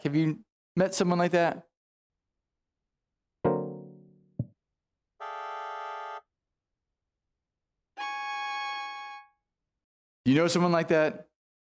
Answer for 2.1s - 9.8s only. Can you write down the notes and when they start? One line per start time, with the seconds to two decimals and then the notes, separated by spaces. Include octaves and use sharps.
3.45 D3 F#3 A#3 C4 A#4 C5
5.20 G#4 A4 D5 E5 F5 G5
7.97 G#5 C#6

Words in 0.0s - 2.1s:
Have you met someone like that?